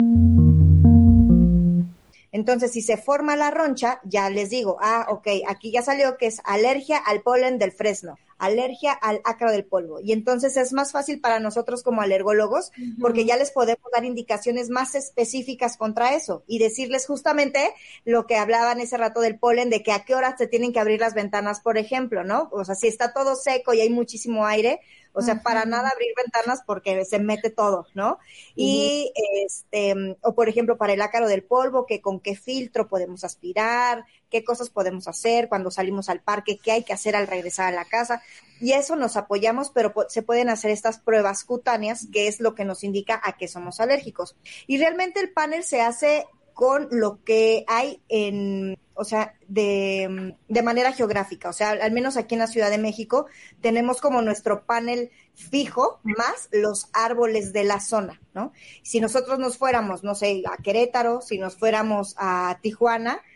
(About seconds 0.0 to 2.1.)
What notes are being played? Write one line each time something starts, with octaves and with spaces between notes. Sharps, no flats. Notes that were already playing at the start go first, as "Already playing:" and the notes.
Already playing: A#3
F2
D#3
F2
A#3
A#1
F3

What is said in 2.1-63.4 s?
Entonces, si se forma la roncha, ya les digo, ah, ok, aquí ya salió que es alergia al polen del fresno, alergia al ácaro del polvo. Y entonces es más fácil para nosotros como alergólogos, porque ya les podemos dar indicaciones más específicas contra eso y decirles justamente lo que hablaban ese rato del polen, de que a qué horas se tienen que abrir las ventanas, por ejemplo, ¿no? O sea, si está todo seco y hay muchísimo aire, o sea, para nada abrir ventanas porque se mete todo, ¿no? Y este, o por ejemplo, para el ácaro del polvo, que con qué filtro podemos aspirar, qué cosas podemos hacer cuando salimos al parque, qué hay que hacer al regresar a la casa. Y eso nos apoyamos, pero se pueden hacer estas pruebas cutáneas, que es lo que nos indica a qué somos alérgicos. Y realmente el panel se hace con lo que hay en, o sea, de, de manera geográfica. O sea, al menos aquí en la Ciudad de México tenemos como nuestro panel fijo más los árboles de la zona, ¿no? Si nosotros nos fuéramos, no sé, a Querétaro, si nos fuéramos a Tijuana,